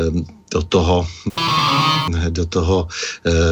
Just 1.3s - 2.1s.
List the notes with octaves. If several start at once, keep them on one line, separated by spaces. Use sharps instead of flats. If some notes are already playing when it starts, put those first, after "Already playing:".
E3
D#3
D3
C#3
D#3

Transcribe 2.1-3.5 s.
do toho eh,